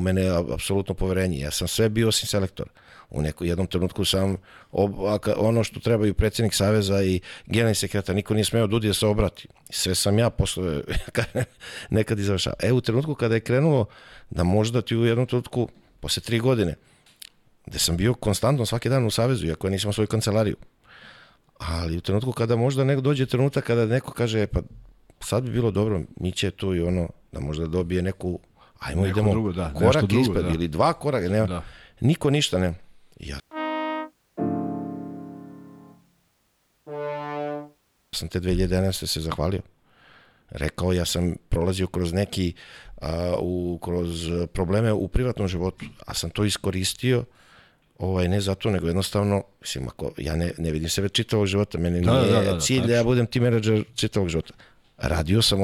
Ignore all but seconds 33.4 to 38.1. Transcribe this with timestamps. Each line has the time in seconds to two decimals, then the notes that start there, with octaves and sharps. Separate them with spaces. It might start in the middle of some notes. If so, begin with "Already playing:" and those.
33.55 C4 D#4
34.37 G#2 C#3 F3 A3 D4 F4
36.88 D3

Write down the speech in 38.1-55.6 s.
sam te 2011. se zahvalio. Rekao, ja sam prolazio kroz neki, a, u, kroz probleme u privatnom životu, a sam to iskoristio, ovaj, ne zato, nego jednostavno, mislim, ako, ja ne, ne vidim sebe čitavog života, meni da, nije da, da, da, cilj da, da ja budem ti menadžer čitavog života. Radio sam